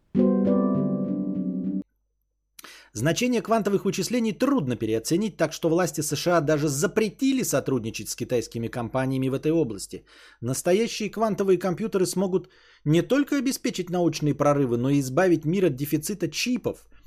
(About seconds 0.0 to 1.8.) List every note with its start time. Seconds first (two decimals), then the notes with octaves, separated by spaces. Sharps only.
0.15 G3 B3 F#4 C5
0.45 A3 C4 E4 B4 D5
0.75 D3 F#3 C4 G4
1.04 F#3 B3 D4
1.34 D3 F#3 C4 E4
1.64 G3 D4